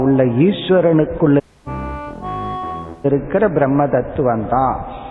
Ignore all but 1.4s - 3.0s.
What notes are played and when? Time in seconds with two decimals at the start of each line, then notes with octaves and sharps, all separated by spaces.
1.67 C2 D4
2.07 E1
2.22 G#1 F#4
2.62 E2